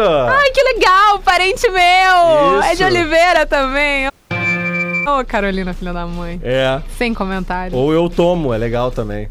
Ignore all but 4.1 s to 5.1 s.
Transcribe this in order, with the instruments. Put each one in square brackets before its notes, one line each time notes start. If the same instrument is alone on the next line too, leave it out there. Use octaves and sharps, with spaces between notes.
[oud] F3 [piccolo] D7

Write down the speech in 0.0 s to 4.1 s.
Ai, que legal, parente meu! É de Isso. Oliveira também.